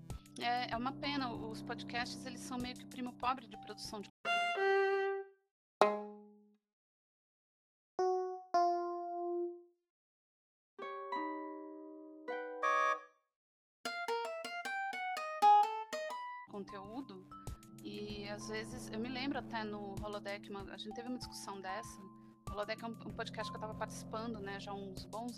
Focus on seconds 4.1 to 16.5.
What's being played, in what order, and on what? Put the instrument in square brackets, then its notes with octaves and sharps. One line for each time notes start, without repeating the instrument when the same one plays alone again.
[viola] F5
G4
[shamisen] G#3
[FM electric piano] F#4
F4
[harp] G4 C#5
D#4 B5
B4 F#5 G5
[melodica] C#5 D#5 D6
[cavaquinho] F5
A#4
E5
F5
G5
F#5
D#5
G#4
A4
D#5
B5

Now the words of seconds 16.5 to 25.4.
conteúdo. E às vezes, eu me lembro até no Holodeck, uma, a gente teve uma discussão dessa. O Holodeck é um, um podcast que eu estava participando, né, já há uns bons